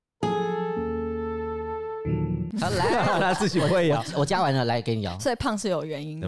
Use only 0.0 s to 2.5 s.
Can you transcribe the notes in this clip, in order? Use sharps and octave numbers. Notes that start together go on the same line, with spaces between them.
F3 F#3 G#4 A4
D#2 A#3 C#4
D#2 A#2 D3 D#3 F3 F#3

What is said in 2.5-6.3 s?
来，他自己会摇。我加完了，来给你摇。所以胖是有原因的。